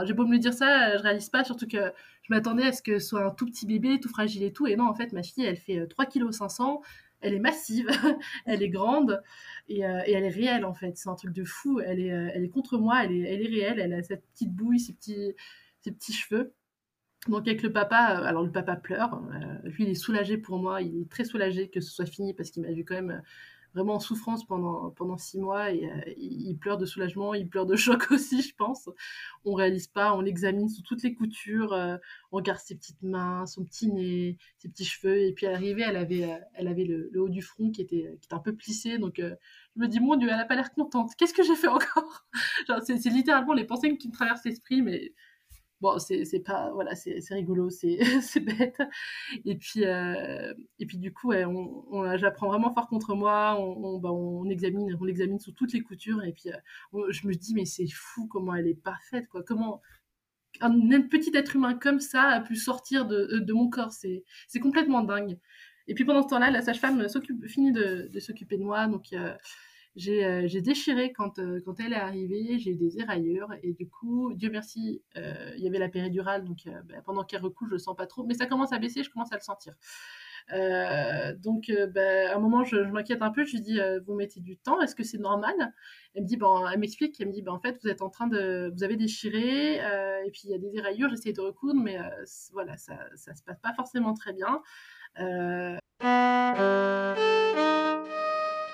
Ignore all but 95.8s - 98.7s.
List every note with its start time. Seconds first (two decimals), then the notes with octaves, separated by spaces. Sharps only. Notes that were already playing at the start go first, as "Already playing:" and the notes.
96.02 B3
96.55 G3
97.17 A4
97.56 D#4
98.08 D#5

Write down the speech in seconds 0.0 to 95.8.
J'ai beau me le dire ça, je réalise pas. Surtout que je m'attendais à ce que ce soit un tout petit bébé, tout fragile et tout. Et non, en fait, ma fille, elle fait 3 kg 500 elle est massive, elle est grande et, et, elle est réelle en fait. C'est un truc de fou. Elle est, est contre moi, elle est, elle est réelle. Elle a cette petite bouille, petits, ses petits cheveux. Donc avec le papa, alors le papa pleure. lui, il est soulagé pour moi. Il est très soulagé que ce soit fini parce qu'il m'a vu quand même vraiment en souffrance pendant, pendant six mois et euh, il pleure de soulagement, il pleure de choc aussi, je pense. On réalise pas, on l'examine sous toutes les coutures, euh, on regarde ses petites mains, son petit nez, ses petits cheveux et puis à l'arrivée, elle avait, euh, elle avait le, haut du front qui était, qui un peu plissé, donc je me dis mon Dieu, elle a pas l'air contente. Qu'est-ce que j'ai fait encore? C'est littéralement les pensées qui me traversent l'esprit, mais bon c'est pas voilà c'est rigolo c'est bête. Et puis euh, et puis du coup on, j'apprends vraiment fort contre moi. On, bah, on examine on l'examine sous toutes les coutures. Et puis euh, je me dis mais c'est fou comment elle est parfaite quoi. Comment un, petit être humain comme ça a pu sortir de, mon corps. C'est complètement dingue. Et puis pendant ce temps-là la sage-femme finit de, s'occuper de moi. Donc euh, euh, j'ai déchiré quand, euh, quand elle est arrivée, j'ai eu des éraillures et du coup, Dieu merci, euh, il y avait la péridurale, donc bah, pendant qu'elle recouche, je le sens pas trop, mais ça commence à baisser, je commence à le sentir. donc, bah, à un moment, je, m'inquiète un peu. Je lui dis, vous mettez du temps. Est-ce que c'est normal? Elle me dit, bon, elle m'explique. Elle me dit, ben en fait, vous êtes en train de, vous avez déchiré, et puis il y a des éraillures. J'essaie de recoudre, mais voilà, ça, ça se passe pas forcément très bien.